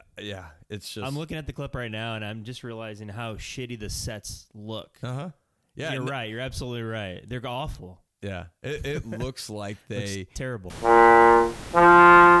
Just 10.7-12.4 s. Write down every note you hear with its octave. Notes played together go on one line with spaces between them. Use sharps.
A#2
F3